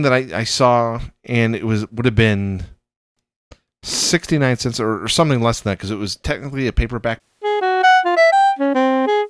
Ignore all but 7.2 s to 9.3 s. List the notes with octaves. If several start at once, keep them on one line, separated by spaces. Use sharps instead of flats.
G#4
F#4
F#5
F4
E5
G5
C#4
C4
G#4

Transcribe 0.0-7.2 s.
that I, I saw, and it was would have been 69 cents or, or something less than that because it was technically a paperback.